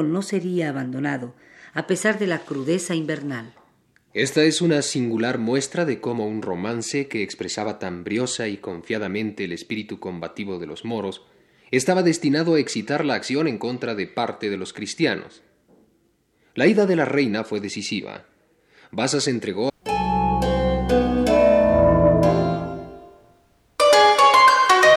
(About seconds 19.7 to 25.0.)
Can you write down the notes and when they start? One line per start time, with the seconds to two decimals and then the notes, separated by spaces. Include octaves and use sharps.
19.86 C2 F#3 A4 G#5
20.42 C4
20.89 G#2 B3
21.27 A3 D#4 D5 B5
21.61 A#1 E2
22.23 F2 F4 G4
23.80 D5
23.93 G#4
24.18 C#5
24.34 C6
24.48 G6
24.69 F#4
24.83 D#5